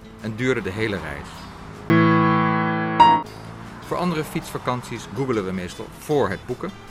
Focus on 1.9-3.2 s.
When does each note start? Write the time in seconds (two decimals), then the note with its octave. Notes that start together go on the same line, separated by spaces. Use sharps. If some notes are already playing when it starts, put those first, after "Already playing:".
Already playing: A2 E3
3.00 A#5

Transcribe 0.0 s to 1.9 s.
en duurde de hele reis.